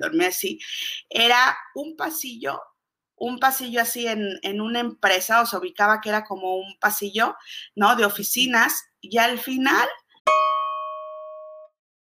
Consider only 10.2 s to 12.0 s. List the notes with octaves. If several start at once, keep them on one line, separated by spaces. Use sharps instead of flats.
D#5 C#6